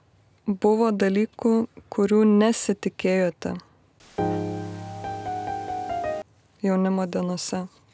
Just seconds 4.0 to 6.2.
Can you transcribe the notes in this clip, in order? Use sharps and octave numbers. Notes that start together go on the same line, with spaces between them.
G#2 F3 G5
G5
F#5
G5
F#5
F5
D#5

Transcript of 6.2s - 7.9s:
jaunimo dienose?